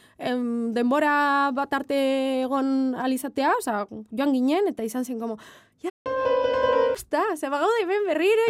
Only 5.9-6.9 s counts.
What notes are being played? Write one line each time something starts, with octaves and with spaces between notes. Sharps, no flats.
C5
B4
B4
C5
B4
A#4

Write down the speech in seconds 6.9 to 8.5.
está, ze bagaude hemen berriro,